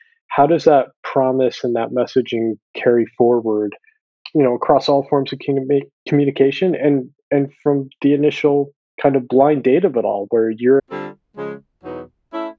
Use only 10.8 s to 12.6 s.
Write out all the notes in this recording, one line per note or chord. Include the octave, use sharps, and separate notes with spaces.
D3 G3 C4 F4 A4
C#3 F3 G#3
E2 B2 F#3 B3 D#4
A3 C#4 E4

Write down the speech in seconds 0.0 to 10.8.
how does that promise and that messaging carry forward, you know, across all forms of communication and and from the initial kind of blind date of it all, where you're